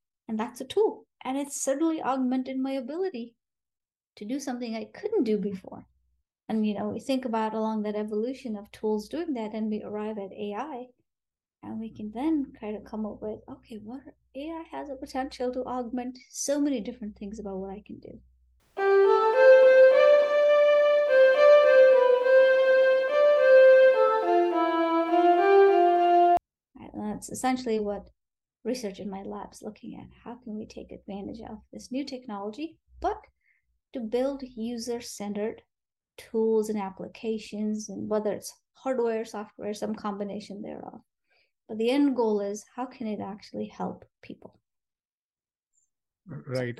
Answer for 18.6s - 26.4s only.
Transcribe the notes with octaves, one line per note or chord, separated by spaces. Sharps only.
G4
A4
C5
C5
D5
D5
C5
D5
C5
B4
C5
D5
C5
A4
F4
E4
F4
G4
F4
F4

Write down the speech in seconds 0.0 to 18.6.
and that's a tool. And it's certainly augmented my ability to do something I couldn't do before. And you know, we think about along that evolution of tools doing that, and we arrive at AI, and we can then kind of come up with, okay, what AI has the potential to augment so many different things about what I can do.